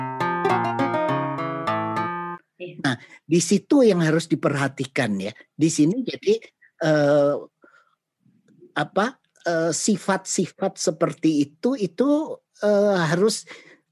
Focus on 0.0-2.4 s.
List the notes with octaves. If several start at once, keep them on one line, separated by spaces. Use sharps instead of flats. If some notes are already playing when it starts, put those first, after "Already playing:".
Already playing: C3
F3
G4
A#2 F#4
F4
F3 C#4
D#4
C#3
E3
A2
F3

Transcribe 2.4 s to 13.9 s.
Iya. Nah, di situ yang harus diperhatikan ya. Di sini jadi eh, apa eh, sifat-sifat seperti itu itu eh, harus